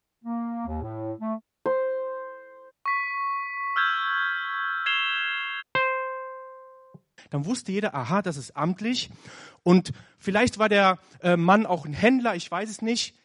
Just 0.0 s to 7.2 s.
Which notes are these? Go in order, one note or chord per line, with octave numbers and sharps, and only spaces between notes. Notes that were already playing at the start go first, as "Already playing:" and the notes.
A#3
D#2
A2
A3
C5
C#6 B6
E6 F6 G6 G#6
G#6 C7 E7 F7 G7
C5